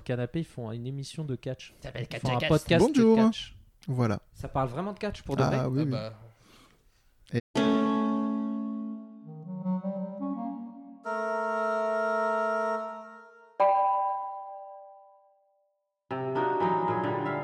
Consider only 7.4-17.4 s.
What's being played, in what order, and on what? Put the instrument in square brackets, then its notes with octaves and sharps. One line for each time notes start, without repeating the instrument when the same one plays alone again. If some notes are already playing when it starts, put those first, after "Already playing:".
[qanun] A3 C#4
[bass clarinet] D#3
F#3
F#3
G3
G3
C#4
A#3
[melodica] A3 A#4
[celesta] D5 G5 B5
[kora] C3
A#3 D4 D#4 F#4
E3 F#3 D#4
A#2 G#4
D3 G3
E5 F5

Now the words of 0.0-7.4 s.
canapé, ils font une émission de catch. Ils font un podcast Bonjour. de catch. Voilà. Ça parle vraiment de catch pour de vrai Ah oui, Ah oui.